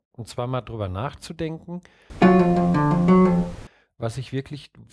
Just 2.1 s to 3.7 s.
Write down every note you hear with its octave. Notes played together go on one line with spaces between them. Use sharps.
F#3 F4
F2
F2
D3
F2
F#3
F2